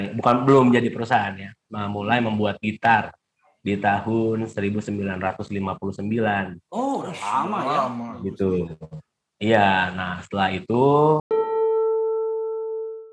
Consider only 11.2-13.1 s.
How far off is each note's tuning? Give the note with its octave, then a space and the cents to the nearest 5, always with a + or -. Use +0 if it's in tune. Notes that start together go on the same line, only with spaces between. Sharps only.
A4 +15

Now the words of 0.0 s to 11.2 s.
bukan belum jadi perusahaan ya, memulai membuat gitar di tahun 1959 Oh, udah lama ya. Lama. gitu. Iya, nah setelah itu